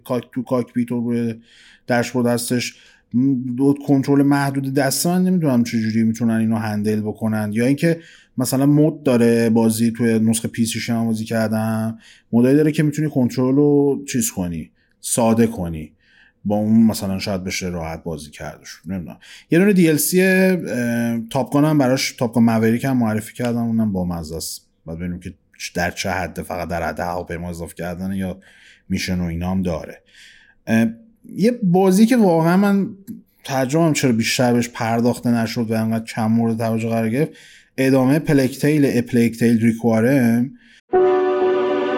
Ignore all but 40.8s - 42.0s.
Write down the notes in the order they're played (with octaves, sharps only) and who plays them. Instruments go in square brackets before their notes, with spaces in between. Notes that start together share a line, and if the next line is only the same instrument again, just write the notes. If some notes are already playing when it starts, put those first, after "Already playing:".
[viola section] B3 D4 G4 D5 [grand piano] F#4
[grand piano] F#4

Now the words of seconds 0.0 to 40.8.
cock تو cockpit و روی داشبورد هستش. دو کنترل محدود دسته من نمی‌دونم چجوری می‌تونن اینو handle بکنن. یا اینکه مثلا mode داره بازی توی نسخه PC شما بازی کردم مودایی داره که می‌تونی کنترل رو چیز کنی. ساده کنی. با اون مثلا شاید بشه راحت بازی کردش. نمی‌دونم. یه دونه دی ال سی تاپگان هم براش تاپگان موریک هم معرفی کردم. اونم با مزه است بعد ببینیم که در چه حد فقط در حد هواپیما اضافه کردن یا میشن و اینا داره. یه بازی که واقعا من ترجمه چرا بیشتر بهش پرداخته نشد و انقدر کم مورد توجه قرار گرفت ادامه Plague Tale A Plague Tale Requiem